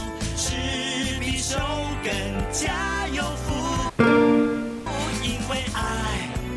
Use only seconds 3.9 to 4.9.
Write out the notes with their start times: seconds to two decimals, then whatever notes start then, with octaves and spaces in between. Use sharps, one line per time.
4.00 A#3
4.04 A#4
4.07 D4